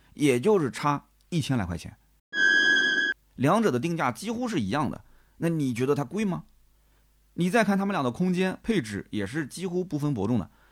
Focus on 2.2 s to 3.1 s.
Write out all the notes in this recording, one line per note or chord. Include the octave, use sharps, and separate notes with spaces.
G6 G#6